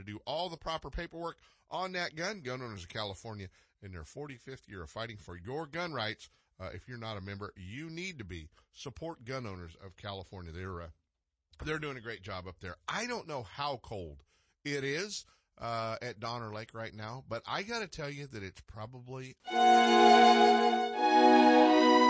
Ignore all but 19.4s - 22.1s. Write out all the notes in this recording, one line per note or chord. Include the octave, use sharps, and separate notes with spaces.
A#3 F4 G#4 F#5
B3 D#4 F#4 G#5
B5